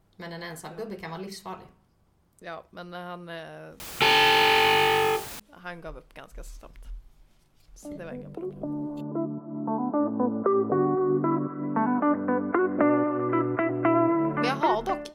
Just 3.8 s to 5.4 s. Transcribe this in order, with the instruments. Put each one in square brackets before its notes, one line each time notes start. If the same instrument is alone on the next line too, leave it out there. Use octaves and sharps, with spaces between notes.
[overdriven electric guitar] G4 A4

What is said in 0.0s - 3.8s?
Men en ensam gubbe kan vara livsfarlig. Ja, men han, eh,